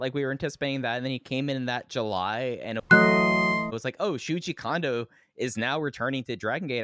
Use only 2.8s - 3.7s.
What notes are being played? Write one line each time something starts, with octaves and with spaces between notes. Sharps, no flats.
E3 F#3 A3 D#5 C6 F#6